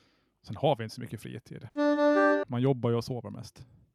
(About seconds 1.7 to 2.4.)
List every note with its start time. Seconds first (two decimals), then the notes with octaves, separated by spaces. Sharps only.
1.77 D4
1.97 D4
2.16 G4